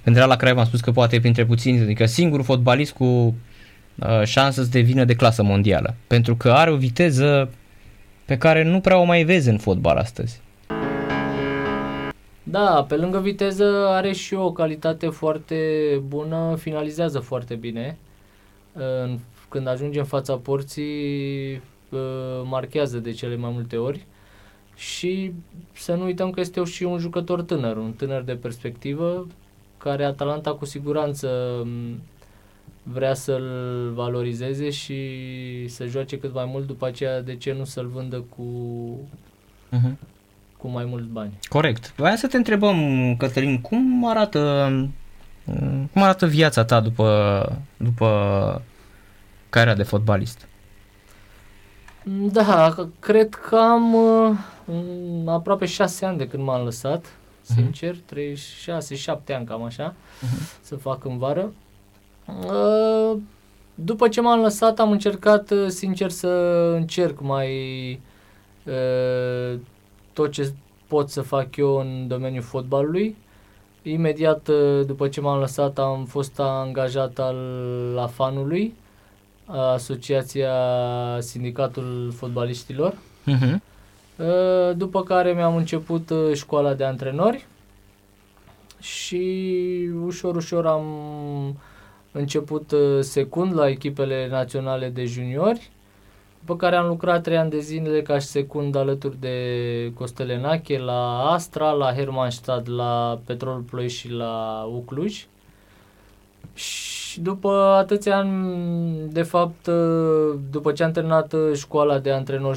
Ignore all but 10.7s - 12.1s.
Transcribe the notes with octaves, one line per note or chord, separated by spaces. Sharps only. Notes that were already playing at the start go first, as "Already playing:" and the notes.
Already playing: C#2 C#3 E3 A3
C#3
C#2
C#3
C#2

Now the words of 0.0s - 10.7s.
când era la Craiova am spus că poate e printre puțini, adică singurul fotbalist cu uh, șansă să devină de clasă mondială. Pentru că are o viteză pe care nu prea o mai vezi în fotbal astăzi.